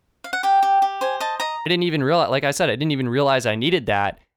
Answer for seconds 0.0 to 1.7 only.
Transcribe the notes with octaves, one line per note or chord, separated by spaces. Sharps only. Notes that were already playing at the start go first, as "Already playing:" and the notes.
F5
F#5
G4 G5
G4
G4
C5 G#5
D#5 A5
D#5 A#5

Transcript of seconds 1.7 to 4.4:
didn't even realize, like I said, I didn't even realize I needed that